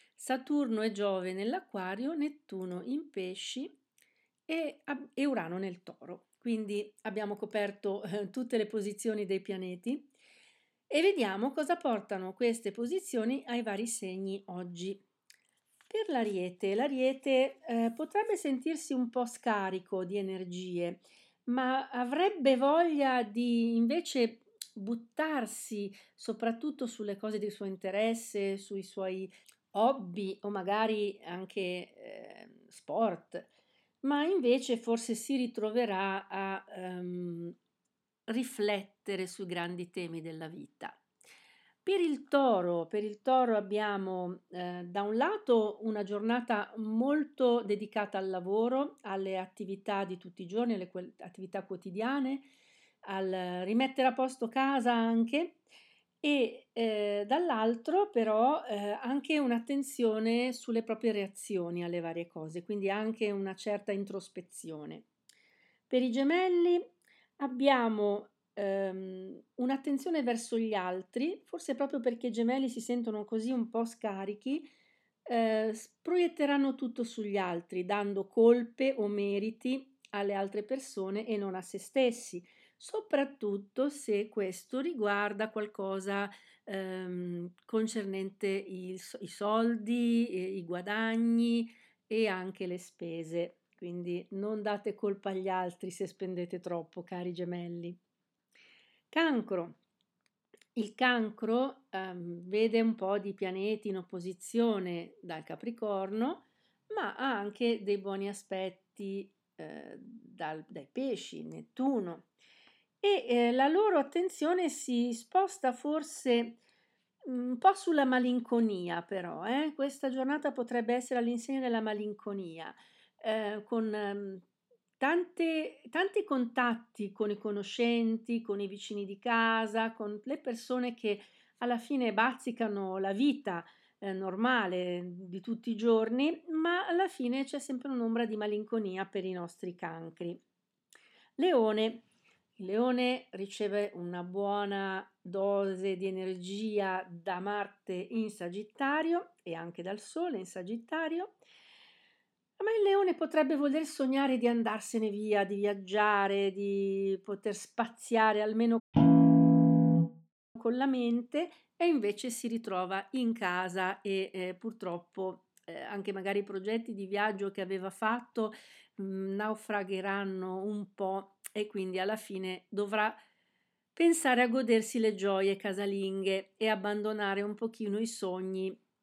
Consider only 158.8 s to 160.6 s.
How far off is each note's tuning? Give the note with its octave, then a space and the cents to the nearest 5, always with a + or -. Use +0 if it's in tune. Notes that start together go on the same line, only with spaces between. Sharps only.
E3 +0 A#3 -15 C#4 +0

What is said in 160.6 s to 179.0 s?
con la mente, e invece si ritrova in casa e eh, purtroppo eh, anche magari i progetti di viaggio che aveva fatto mh, mm, naufragheranno un po' e quindi alla fine dovrà pensare a godersi le gioie casalinghe e abbandonare un pochino i sogni